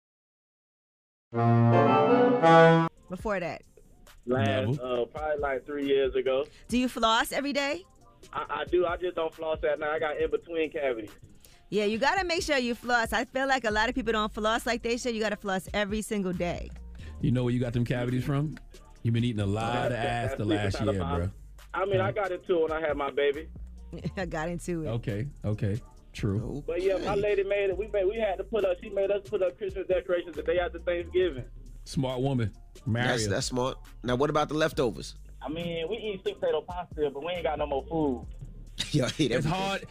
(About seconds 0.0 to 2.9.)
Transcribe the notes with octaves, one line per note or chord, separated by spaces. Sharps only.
A#2
D3 A#3 C#4 F4 A4 C5
C3 G3 A4
C#3 B3
E3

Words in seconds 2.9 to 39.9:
Before that, Last, uh, probably like three years ago. do you floss every day? I, I do. I just don't floss at night. I got in between cavities. Yeah, you gotta make sure you floss. I feel like a lot of people don't floss like they should. You gotta floss every single day. You know where you got them cavities from? You've been eating a lot of That's- ass the last year, bro. I mean, I got into it too when I had my baby. I got into it. Okay, okay, true. But yeah, my lady made it. We made. We had to put up. She made us put up Christmas decorations the day after Thanksgiving. Smart woman. Marry That's, that's smart. Now, what about the leftovers? I mean, we eat sweet potato pasta, but we ain't got no more food. Yo, It's hard.